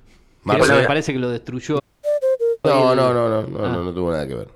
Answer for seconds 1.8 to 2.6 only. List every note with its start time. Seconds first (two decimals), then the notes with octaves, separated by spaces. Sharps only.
2.05 D5
2.22 C5
2.40 A#4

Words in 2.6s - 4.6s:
No, no, no, no, no, no, no, tuvo nada que ver.